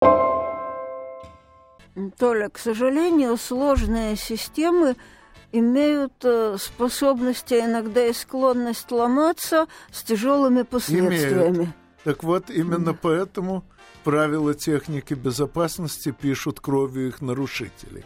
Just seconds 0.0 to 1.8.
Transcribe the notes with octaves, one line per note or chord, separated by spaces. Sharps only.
C5 E5 C6